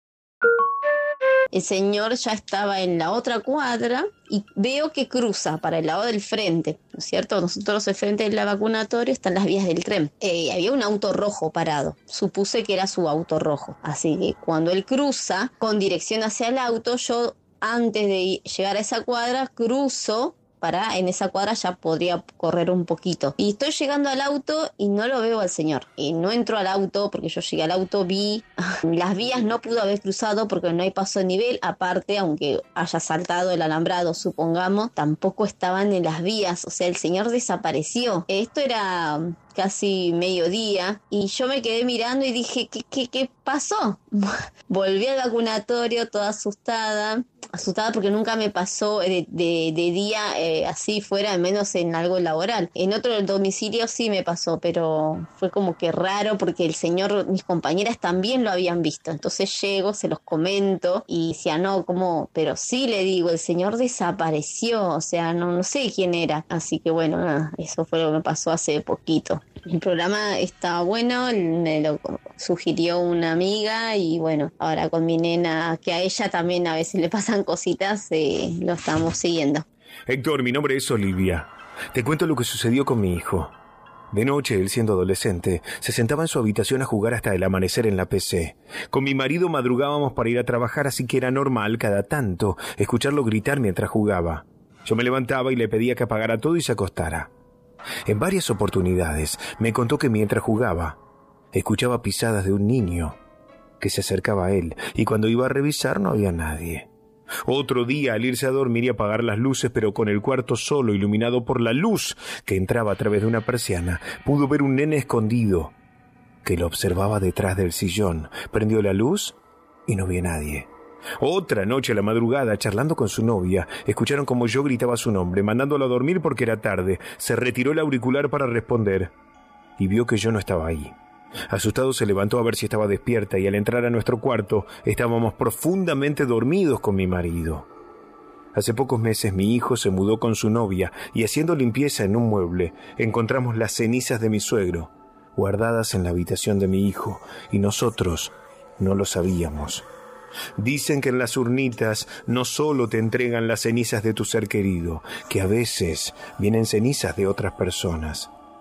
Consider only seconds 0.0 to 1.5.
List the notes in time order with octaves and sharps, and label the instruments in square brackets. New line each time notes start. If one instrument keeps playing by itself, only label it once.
[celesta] A#4 F6 F#6
C#6
[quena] D5
C5